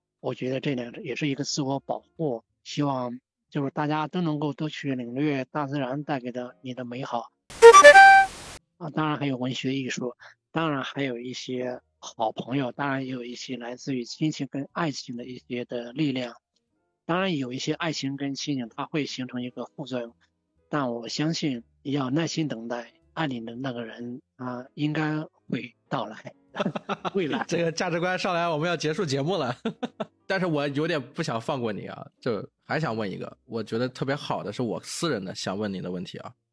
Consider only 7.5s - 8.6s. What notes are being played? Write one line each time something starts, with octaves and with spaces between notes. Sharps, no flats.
A#4
D6
D5
G5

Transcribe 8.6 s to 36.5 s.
啊，当然还有文学艺术，当然还有一些好朋友，当然也有一些来自于亲情跟爱情的一些的力量。当然有一些爱情跟亲情它会形成一个副作用，但我相信要耐心等待，爱你的那个人啊，应该会到来，未来。这个价值观上来，我们要结束节目了。但是我有点不想放过你啊，就还想问一个，我觉得特别好的是我私人的想问您的问题啊。